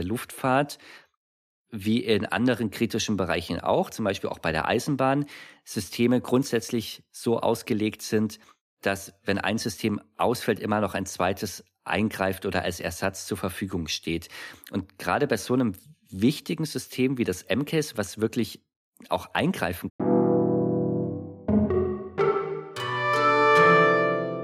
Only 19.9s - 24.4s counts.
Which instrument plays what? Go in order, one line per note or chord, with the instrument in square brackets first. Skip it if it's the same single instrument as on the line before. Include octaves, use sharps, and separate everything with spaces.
[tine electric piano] G2 B2 E3
[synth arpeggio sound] F2 C3 G#3
F#4
D#3 G4 A4
[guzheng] B2 B5 [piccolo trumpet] D5
[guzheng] D4 A4
C3 E3 F3